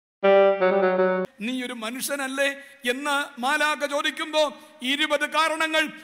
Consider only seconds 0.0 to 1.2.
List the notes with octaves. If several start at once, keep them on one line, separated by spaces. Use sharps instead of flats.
G3
F#3
G3
F#3
F#3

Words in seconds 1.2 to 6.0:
നീ ഒരു മനുഷ്യനല്ലേ? എന്ന് മാലാക ചോദിക്കുമ്പോ ഇരുപത് കാരണങ്ങൾ